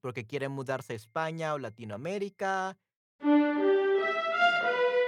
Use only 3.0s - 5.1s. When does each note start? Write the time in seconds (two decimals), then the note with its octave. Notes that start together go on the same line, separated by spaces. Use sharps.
3.24 D4
3.63 G4
4.00 E5
4.36 F5
4.65 B4